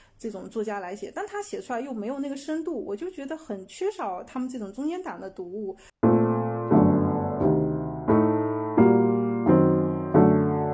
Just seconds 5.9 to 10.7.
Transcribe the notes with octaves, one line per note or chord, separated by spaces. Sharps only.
A#2 A3 C4
G1 F#2 D3 A3
D2 C3 D#3
A2 A3 D#4
A#2 G3 A#3 F#4
F#2 D#3 F#3 C4
F#2 D3 F#3 A3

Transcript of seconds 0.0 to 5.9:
这种作家来写，但他写出来又没有那个深度，我就觉得很缺少他们这种中间档的读物，